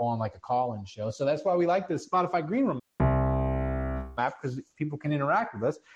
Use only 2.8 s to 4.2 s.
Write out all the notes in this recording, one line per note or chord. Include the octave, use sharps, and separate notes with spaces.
C2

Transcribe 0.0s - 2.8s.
on like a call-in show. So that's why we like the Spotify Green Room